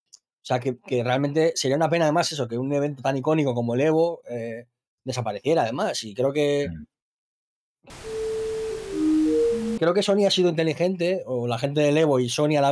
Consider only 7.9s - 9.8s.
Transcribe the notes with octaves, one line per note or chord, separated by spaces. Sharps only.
A4
G4
D#4
A#4
A3